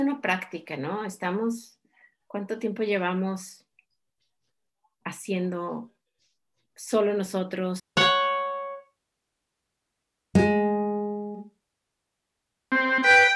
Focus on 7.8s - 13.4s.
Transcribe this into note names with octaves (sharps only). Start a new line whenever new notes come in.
C#5 F#5
G#3
C4
B4 G5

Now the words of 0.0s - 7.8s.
una práctica, ¿no? Estamos, ¿cuánto tiempo llevamos haciendo solo nosotros,